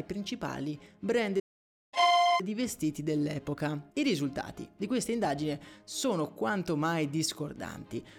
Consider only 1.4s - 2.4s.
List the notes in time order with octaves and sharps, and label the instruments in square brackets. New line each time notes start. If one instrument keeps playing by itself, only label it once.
[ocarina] F5 [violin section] C6